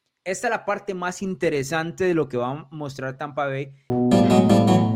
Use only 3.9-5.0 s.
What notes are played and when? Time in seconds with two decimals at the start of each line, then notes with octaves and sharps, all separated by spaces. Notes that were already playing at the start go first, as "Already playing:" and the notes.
Already playing: B2
4.11 A2 F3 G3
4.30 F#3 G#3
4.49 A2 F3 G3
4.68 E3 F#3